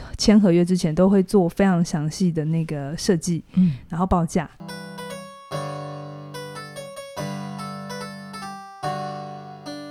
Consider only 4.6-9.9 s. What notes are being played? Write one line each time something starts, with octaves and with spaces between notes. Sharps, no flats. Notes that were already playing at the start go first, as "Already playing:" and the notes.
Already playing: G2 E3
B4
B4
C#5
G2 D3 C#5
B4
A4
C#5
C#5
G2 D3 B4
A4
B4
A4
A4
G4
G2 D3 F#4
D4